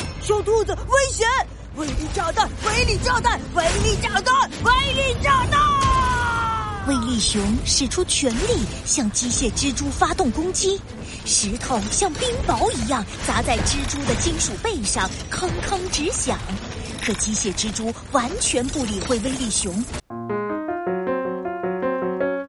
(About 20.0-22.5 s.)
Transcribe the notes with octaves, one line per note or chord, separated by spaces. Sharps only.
A#2
G#3
D#4
F4
F#3
C4
F#3
F4
F#3
C4
F#3
C#4